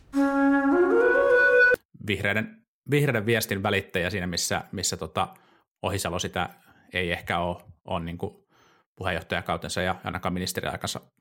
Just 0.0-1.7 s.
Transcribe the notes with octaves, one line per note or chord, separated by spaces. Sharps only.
C#4
F4
F#4
A#4
B4
C#5
B4